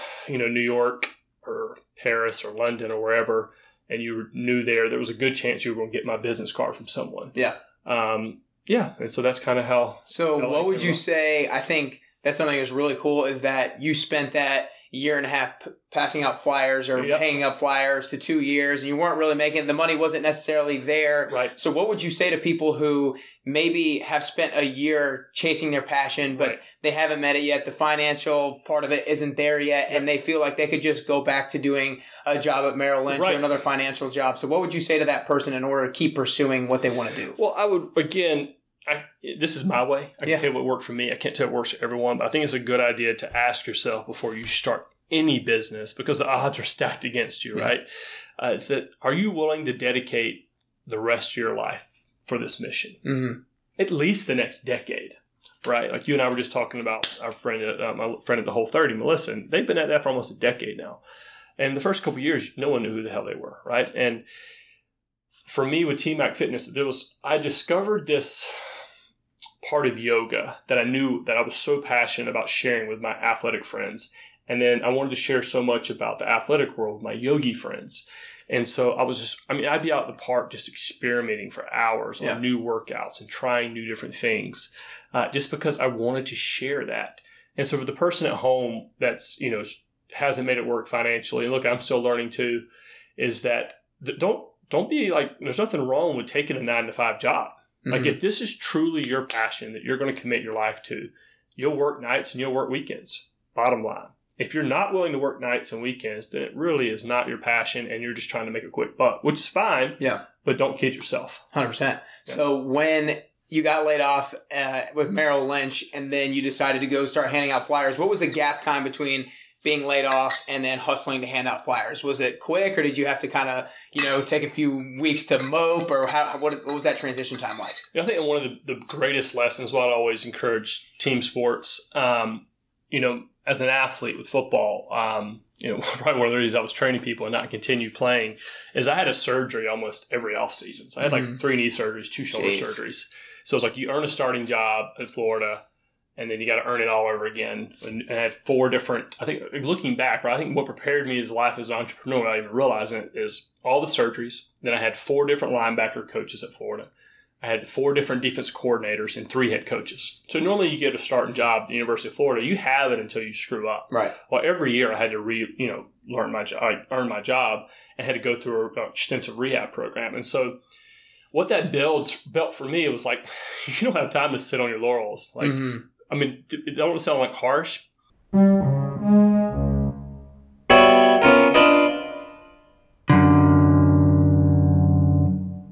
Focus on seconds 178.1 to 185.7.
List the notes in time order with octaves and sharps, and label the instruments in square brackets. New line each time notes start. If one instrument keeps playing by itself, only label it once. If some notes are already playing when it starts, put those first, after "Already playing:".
[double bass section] G3
C#3
G#3
C#2
[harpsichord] G3 B3 F#4 C#5 E5
B3 C#4 F4 A#4
D4 F4 B4 D#5
[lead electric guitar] F#2 D3